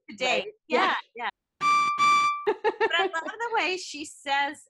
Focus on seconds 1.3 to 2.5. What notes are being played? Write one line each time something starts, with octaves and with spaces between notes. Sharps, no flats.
D6
D6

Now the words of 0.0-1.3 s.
To date, right? yeah, yeah.